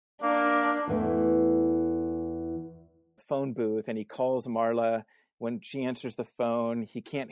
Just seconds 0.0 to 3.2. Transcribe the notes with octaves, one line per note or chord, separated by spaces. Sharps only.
A#3 D4
E2 E3 A3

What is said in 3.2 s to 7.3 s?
phone booth and he calls Marla. When she answers the phone, he can't